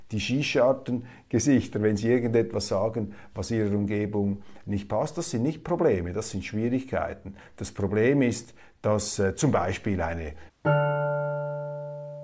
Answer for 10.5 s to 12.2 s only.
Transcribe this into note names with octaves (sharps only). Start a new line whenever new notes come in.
D3 A4 F6